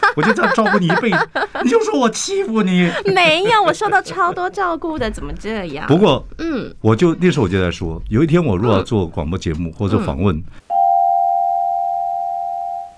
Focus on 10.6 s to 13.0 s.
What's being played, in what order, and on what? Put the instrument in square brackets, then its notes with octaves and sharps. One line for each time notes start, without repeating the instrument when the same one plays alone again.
[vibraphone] F5 G5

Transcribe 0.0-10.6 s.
我就这样照顾你一辈子。你就说我欺负你？没有，我受到超多照顾的，怎么这样？不过，嗯，我就那时候我就在说，有一天我如果要做广播节目或者访问，